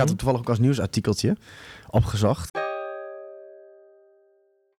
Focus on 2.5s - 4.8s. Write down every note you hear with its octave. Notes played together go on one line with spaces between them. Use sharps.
G4 C#5 D#5